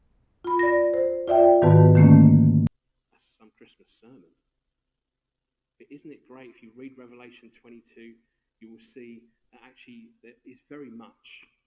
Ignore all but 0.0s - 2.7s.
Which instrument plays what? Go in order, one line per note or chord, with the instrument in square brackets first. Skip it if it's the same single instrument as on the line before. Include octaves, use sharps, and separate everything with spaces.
[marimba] F4 B5
D5 A#6
C5
F4 D5 E5 G5
G#2 D#3 B3 F#4 B4 A5
D3 D#3 A3 A#3 C#4